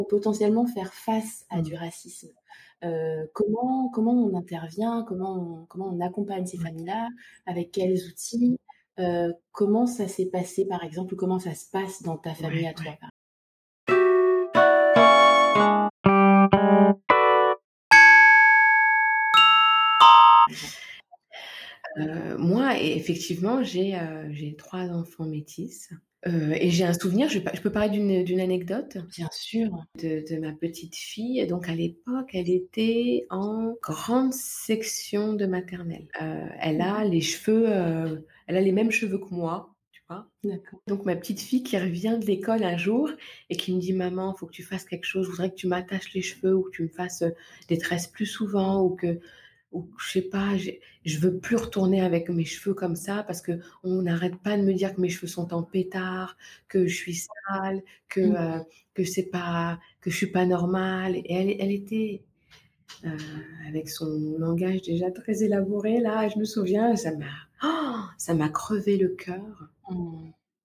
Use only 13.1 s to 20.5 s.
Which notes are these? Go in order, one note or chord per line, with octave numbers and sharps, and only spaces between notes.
F#4 G4 E5
E4 F#4 D5
A#3 C#4 E4 C#6
G#3 D4
G3 G4
G3 G#3
F#4 A4 B4 D5 B5
A5 G#6 C#7
E6 F7
A#5 C6 D#6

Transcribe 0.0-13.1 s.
potentiellement faire face à mmh. du racisme. Euh, comment comment on intervient, comment on, comment on accompagne ces mmh. familles-là, avec quels outils, euh, comment ça s'est passé par exemple, ou comment ça se passe dans ta famille à toi par